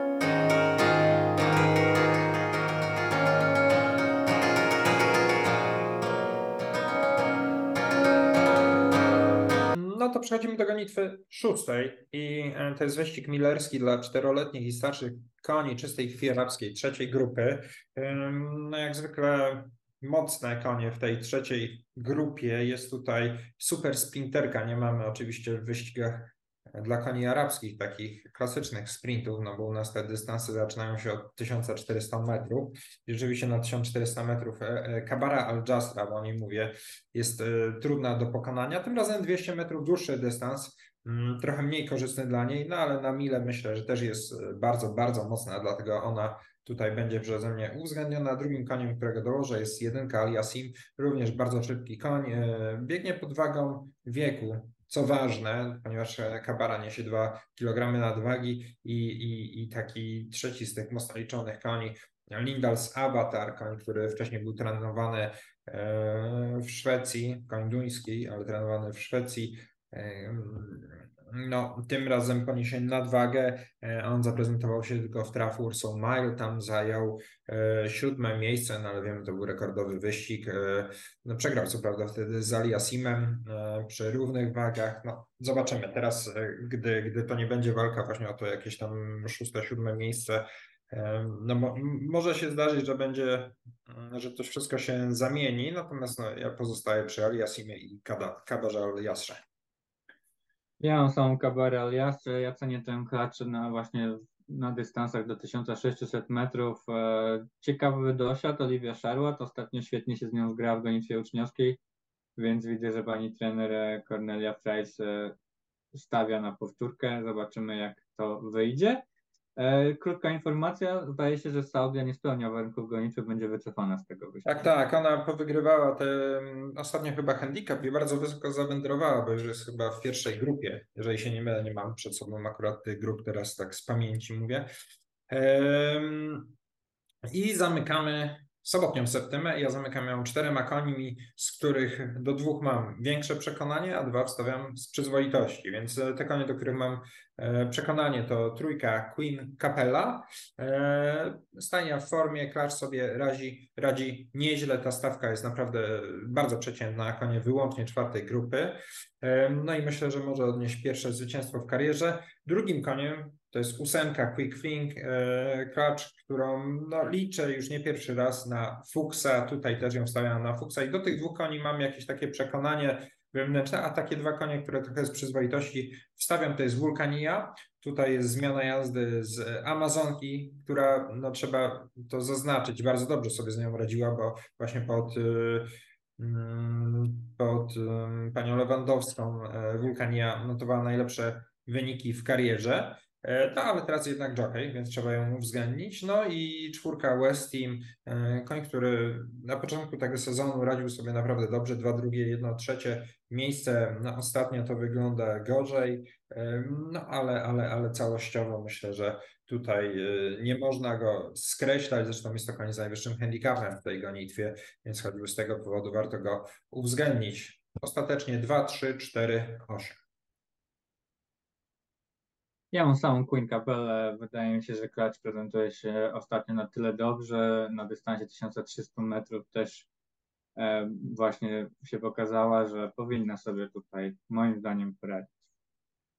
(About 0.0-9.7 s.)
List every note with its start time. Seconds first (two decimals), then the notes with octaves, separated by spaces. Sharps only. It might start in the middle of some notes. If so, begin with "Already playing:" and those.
Already playing: B3 C#4 F4
0.21 G#2 D#3 G#3 D#4 F#4
0.50 F#4 A#4
0.78 G#2 D#3 G#3 F4 G#4
1.37 G#2 D#3 A#3
1.52 G#4 A#4 B4
1.76 F#4 A#4
1.95 G#2 D#3 A#3 F4 G#4
2.14 D#4 F#4
2.34 F4 G#4
2.53 G#2 D#3 A#3 F#4 A#4
2.68 F#4 A#4
2.82 F#4 A#4
2.96 F4 G#4
3.11 G#2 D#3 A#3 C#4 F4
3.25 C#4 F4
3.40 C#4
3.55 C#4
3.69 A#2 F3 G#3 C#4 F4
3.98 D#4 F#4
4.27 A#2 F3 G#3 F#4 A#4
4.42 F4 G#4
4.56 F#4 A#4
4.71 F#4 A#4
4.85 A#2 F3 G#3 G#4 B4
4.99 F#4 A#4
5.14 F4 G#4
5.29 F#4 A#4
5.44 A#2 F3 G#3
6.02 B2 F#3 A#3
6.59 B2 F#3 A#3
6.74 B3 D#4
6.88 C#4
7.03 C#4
7.17 B2 F#3 A#3 C#4
7.75 B2 F#3 A#3 C#4 F4
7.91 C#4 F4
8.04 D#4 F#4
8.34 G#2 F3 A#3 C#4
8.46 B3
8.56 C#4
8.91 G#2 F3 A#3 B3 D#4
9.49 F3 A#3 B3 D#4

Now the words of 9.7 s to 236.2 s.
no to przechodzimy do gonitwy szóstej i e, to jest wyścig millerski dla czteroletnich i starszych koni czystej krwi arabskiej trzeciej grupy. No jak zwykle mocne konie w tej trzeciej grupie. Jest tutaj super sprinterka. Nie mamy oczywiście w wyścigach dla koni arabskich, takich klasycznych sprintów, no bo u nas te dystanse zaczynają się od 1400 metrów. Rzeczywiście na 1400 metrów e, e, Kabara Al-Jasra, bo o nim mówię, jest e, trudna do pokonania. Tym razem 200 metrów dłuższy dystans, mm, trochę mniej korzystny dla niej, no ale na mile myślę, że też jest bardzo, bardzo mocna, dlatego ona tutaj będzie przeze mnie uwzględniona. Drugim koniem, którego dołożę jest jedynka Aliasim, również bardzo szybki koń, biegnie pod wagą wieku co ważne, ponieważ Kabara niesie 2 kg nadwagi i, i, i taki trzeci z tych mocno liczonych koni, Lindals Avatar, koń, który wcześniej był trenowany e, w Szwecji, koń duński, ale trenowany w Szwecji, no, tym razem poniesie nadwagę. E, on zaprezentował się tylko w Trafur So Mile, tam zajął e, siódme miejsce, no ale wiemy, to był rekordowy wyścig. E, no, przegrał co prawda wtedy z Aliasimem przy równych wagach. No, zobaczymy teraz, gdy, gdy to nie będzie walka właśnie o to jakieś tam szóste, siódme miejsce, no mo, może się zdarzyć, że będzie, że to wszystko się zamieni, natomiast no, ja pozostaję przy Aliasimie i Kabarze Aliasrze. Ja mam samą kabarę ja cenię tę klaczę na właśnie na dystansach do 1600 metrów. E, ciekawy dosiad, Olivia Sherwood, ostatnio świetnie się z nią zgrała w gonitwie uczniowskiej, więc widzę, że pani trener Cornelia Freis e, stawia na powtórkę. Zobaczymy, jak to wyjdzie. E, krótka informacja, zdaje się, że Saudia nie spełnia warunków gonitwy, będzie wycofana z tego wyścigu. Tak, tak, ona powygrywała te ostatnio chyba handicap i bardzo wysoko zawędrowała, bo już jest chyba w pierwszej grupie, jeżeli się nie mylę, nie mam przed sobą akurat tych grup, teraz tak z pamięci mówię. I zamykamy sobotnią septymę. Ja zamykam ją czterema końmi, z których do dwóch mam większe przekonanie, a dwa wstawiam z przyzwoitości. Więc e, te konie, do których mam e, przekonanie, to trójka Queen Capella. E, Stania w formie, Klacz sobie radzi, radzi nieźle. Ta stawka jest naprawdę bardzo przeciętna, konie wyłącznie czwartej grupy. No i myślę, że może odnieść pierwsze zwycięstwo w karierze. Drugim koniem to jest ósemka Quick Think Clutch, którą no, liczę już nie pierwszy raz na Fuchsa, tutaj też ją stawiam na Fuchsa i do tych dwóch koni mam jakieś takie przekonanie, wewnętrzne, a takie dwa konie, które trochę z przyzwoitości wstawiam, to jest Vulkania. Tutaj jest zmiana jazdy z Amazonki, która, no trzeba to zaznaczyć, bardzo dobrze sobie z nią radziła, bo właśnie pod, y, mm, pod y, panią Lewandowską y, Vulkania notowała najlepsze wyniki w karierze. No ale teraz jednak jockey, więc trzeba ją uwzględnić. No i czwórka West Team, e, koń, który na początku tego sezonu radził sobie naprawdę dobrze, dwa drugie, jedno trzecie miejsce, no ostatnio to wygląda gorzej, e, no ale, ale, ale całościowo myślę, że tutaj nie można go skreślać, zresztą jest to koń z najwyższym handicapem w tej gonitwie, więc choćby z tego powodu warto go uwzględnić. Ostatecznie 2, 3, 4, 8. Ja mam samą Queen Capelle. Wydaje mi się, że klacz prezentuje się ostatnio na tyle dobrze. Na dystansie 1300 metrów też e, właśnie się pokazała, że powinna sobie tutaj moim zdaniem poradzić.